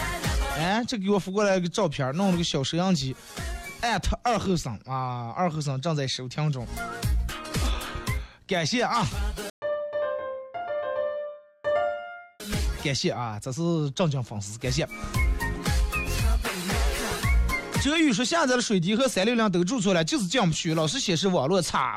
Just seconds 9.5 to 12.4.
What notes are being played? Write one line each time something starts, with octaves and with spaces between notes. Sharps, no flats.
D5
D5
C5
C5
F5
D5
C5
D5
D5
F5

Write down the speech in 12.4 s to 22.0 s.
感谢啊，这是正经粉丝，感谢。哲宇说现在的水滴和三六零都注册了，就是进不去，老是显示网络差。